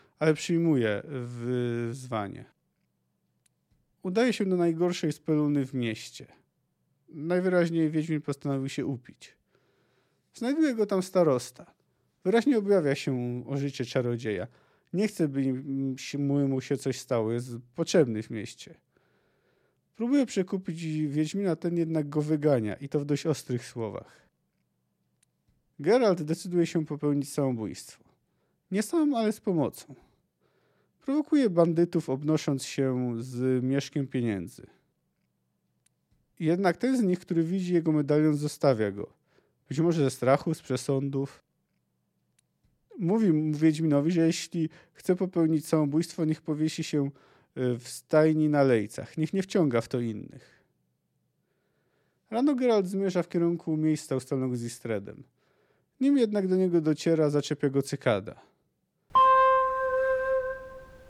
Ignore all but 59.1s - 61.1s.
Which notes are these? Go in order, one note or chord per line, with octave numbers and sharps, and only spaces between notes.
C5 C6